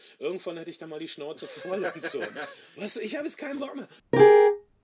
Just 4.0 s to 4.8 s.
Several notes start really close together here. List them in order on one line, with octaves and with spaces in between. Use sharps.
A#4 G4 G#4